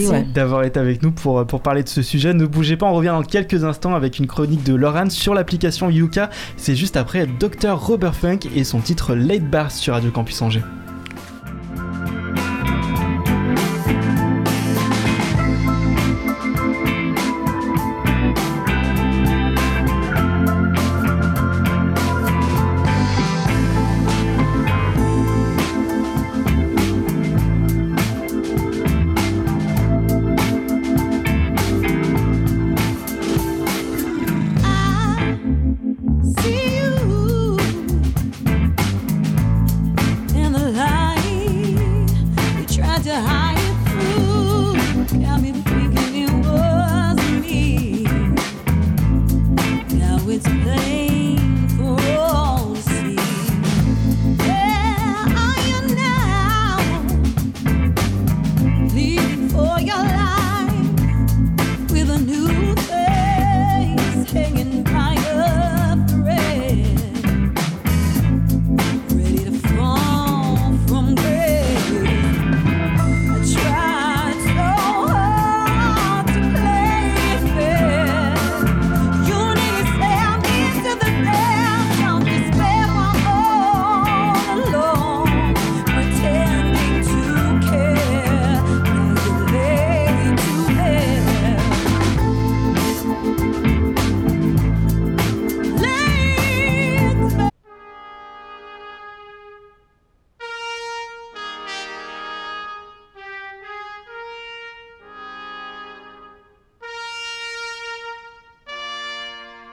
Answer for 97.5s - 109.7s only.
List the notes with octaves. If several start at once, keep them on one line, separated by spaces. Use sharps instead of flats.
A#3 D4 G4 G#4
A#4
G3 A#3 D#4 G#4
G4
G#4
G4
G#4
A#4
G3 C4 D#4 G4 G#4
A#4
A#3 F4 D5